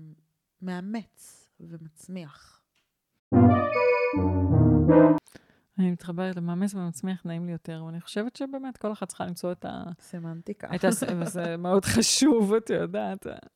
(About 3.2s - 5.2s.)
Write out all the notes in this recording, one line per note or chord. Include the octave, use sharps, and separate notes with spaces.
G2 A#2 B3 F4
D5 D#5
B4 D5 C#7 D#7
F#2 D4
E2 A#2 D#3
E3 D4 D#4 B4 C5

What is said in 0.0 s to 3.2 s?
מאמץ ומצמיח.